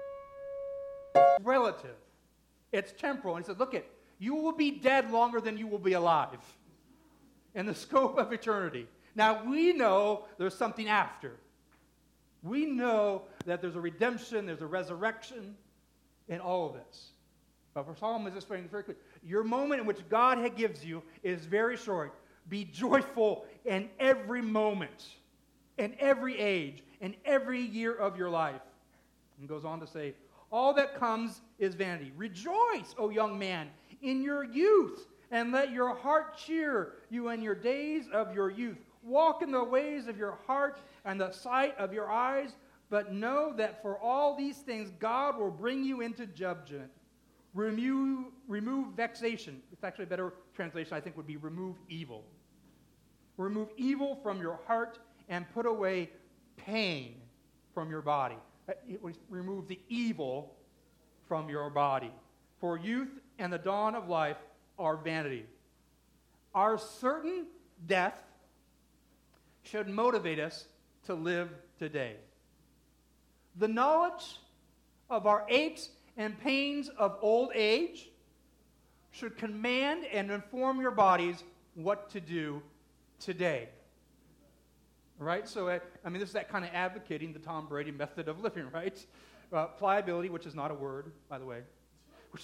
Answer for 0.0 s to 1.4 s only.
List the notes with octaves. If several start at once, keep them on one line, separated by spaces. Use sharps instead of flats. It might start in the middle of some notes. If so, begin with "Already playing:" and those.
Already playing: C#5
C#5 F5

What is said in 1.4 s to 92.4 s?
relative. It's temporal. And he said, look it, you will be dead longer than you will be alive in the scope of eternity. Now, we know there's something after. We know that there's a redemption, there's a resurrection in all of this. But for Solomon is just very clear. Your moment in which God gives you is very short. Be joyful in every moment, in every age, in every year of your life. And goes on to say, All that comes is vanity. Rejoice, O young man, in your youth, and let your heart cheer you in your days of your youth. Walk in the ways of your heart and the sight of your eyes, but know that for all these things God will bring you into judgment. Remove, remove vexation. It's actually a better translation, I think, would be remove evil. Remove evil from your heart and put away pain from your body. Uh, remove the evil from your body. For youth and the dawn of life are vanity. Our certain death should motivate us to live today. The knowledge of our aches and pains of old age should command and inform your bodies what to do today. Right? So, uh, I mean, this is that kind of advocating the Tom Brady method of living, right? Uh, pliability, which is not a word, by the way, which